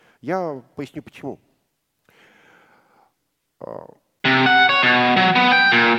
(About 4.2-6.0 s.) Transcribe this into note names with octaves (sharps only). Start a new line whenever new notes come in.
C3
F#5
C#5
B2
F#3
B3
G5
A#2